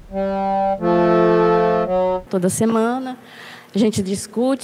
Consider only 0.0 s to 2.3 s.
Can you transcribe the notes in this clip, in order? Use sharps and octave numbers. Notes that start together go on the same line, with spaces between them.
G3
F3 A3
F#3